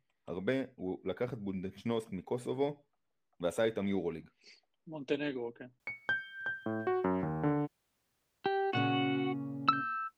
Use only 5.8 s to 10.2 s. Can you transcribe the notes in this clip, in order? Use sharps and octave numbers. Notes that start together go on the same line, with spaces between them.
C#7
G6
G6
A2
F#4
F#2
D#2
D3
G4
A#2 C#3 C#4 F#4 F#5
E6 G6